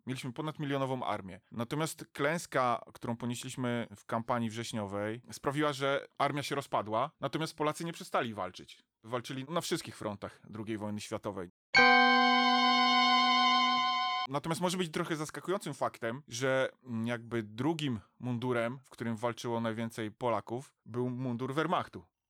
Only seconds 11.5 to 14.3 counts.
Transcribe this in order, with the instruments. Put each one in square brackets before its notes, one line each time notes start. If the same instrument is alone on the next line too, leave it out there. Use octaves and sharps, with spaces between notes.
[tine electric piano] B3 G5 C#7 [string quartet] F#5 C6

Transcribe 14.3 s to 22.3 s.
Natomiast może być trochę zaskakującym faktem, że jakby drugim mundurem, w którym walczyło najwięcej Polaków, był mundur Wehrmachtu.